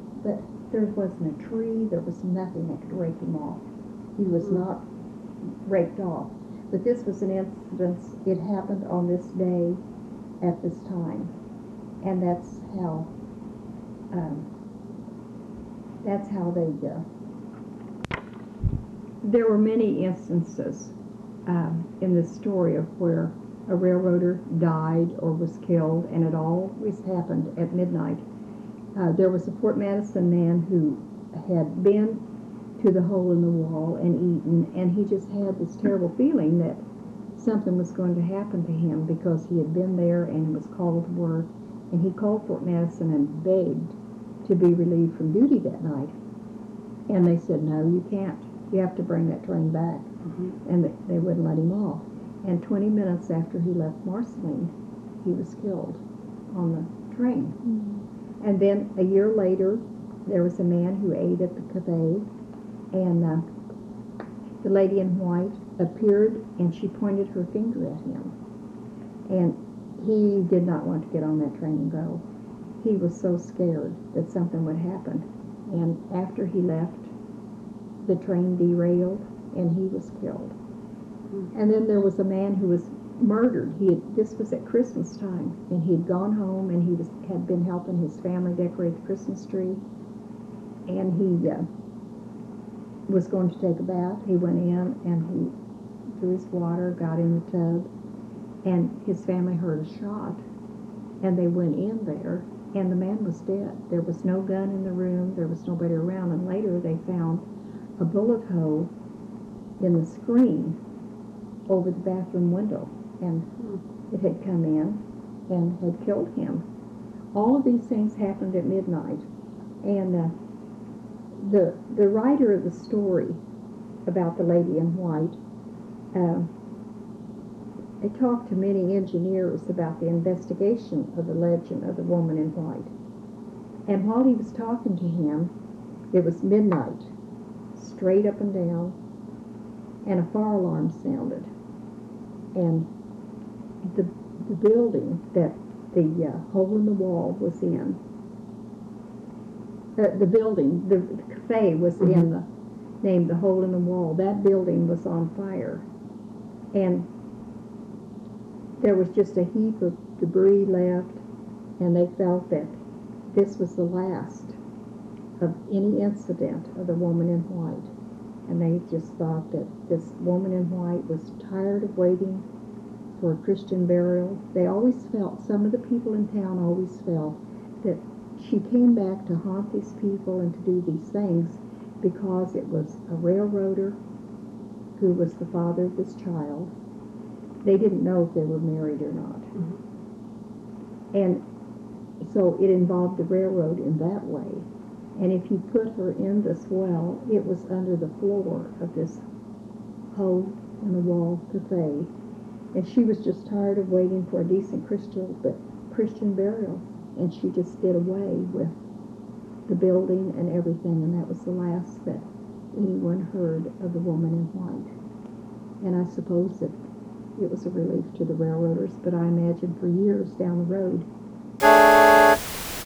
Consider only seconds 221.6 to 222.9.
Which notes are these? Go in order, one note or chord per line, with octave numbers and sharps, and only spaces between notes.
A3 D4 G#4 C#5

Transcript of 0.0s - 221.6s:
but there wasn't a tree, there was nothing that could rake him off. He was Hmm. not raked off. But this was an incident, it happened on this day at this time. And that's how, um, that's how they, uh, there were many instances um, in this story of where a railroader died or was killed, and it always happened at midnight. Uh, there was a Fort Madison man who had been to the hole in the wall and eaten, and he just had this terrible feeling that something was going to happen to him because he had been there and was called to work, and he called Fort Madison and begged to be relieved from duty that night. And they said, no, you can't. You have to bring that train back. Mhm. And they, wouldn't let him off. And 20 minutes after he left Marceline, he was killed on the train. And then a year later, there was a man who ate at the cafe, and uh, the lady in white appeared and she pointed her finger at him. And he did not want to get on that train and go. He was so scared that something would happen. And after he left, the train derailed and he was killed. And then there was a man who was murdered. He had, this was at Christmas time, and he had gone home and he was had been helping his family decorate the Christmas tree. And he uh, was going to take a bath. He went in and he drew his water, got in the tub, and his family heard a shot. And they went in there, and the man was dead. There was no gun in the room. There was nobody around. And later they found a bullet hole in the screen over the bathroom window. And it had come in and had killed him. All of these things happened at midnight, and uh, the the writer of the story about the lady in white. I talked to many engineers about the investigation of the legend of the woman in white. And while he was talking to him, it was midnight, straight up and down, and a fire alarm sounded. And the, the building that the uh, hole in the wall was in, uh, the building, the, the cafe was in the, named the hole in the wall, that building was on fire. And there was just a heap of debris left, and they felt that this was the last of any incident of the woman in white. And they just thought that this woman in white was tired of waiting for a Christian burial. They always felt, some of the people in town always felt, that she came back to haunt these people and to do these things because it was a railroader who was the father of this child. They didn't know if they were married or not. Mm-hmm. And so it involved the railroad in that way. And if you put her in this well, it was under the floor of this hole in the wall cafe. And she was just tired of waiting for a decent Christian, but Christian burial. And she just did away with the building and everything. And that was the last that anyone heard of the woman in white. And I suppose that it was a relief to the railroaders, but I imagine for years down the road,